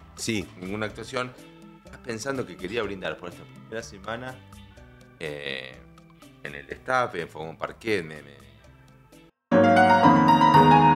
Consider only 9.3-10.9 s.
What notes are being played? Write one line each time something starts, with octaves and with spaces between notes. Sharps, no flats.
G#2 F#3 A#3 C#5
F5
F#5
A#5
F2 D#3 A#3 C#4 B5
B5
A#5
B5
D#2 D#3 G#3 B3 A#5
G#5